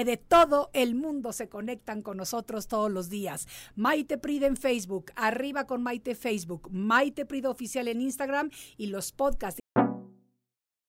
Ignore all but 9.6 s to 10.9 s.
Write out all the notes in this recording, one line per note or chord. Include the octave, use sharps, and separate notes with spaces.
B2 G3 A#3 B3 C#4